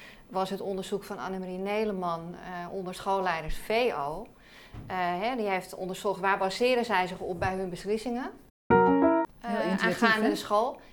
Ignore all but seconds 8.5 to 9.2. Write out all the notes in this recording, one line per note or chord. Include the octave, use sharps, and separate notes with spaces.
F#3 A#4
C#4
E4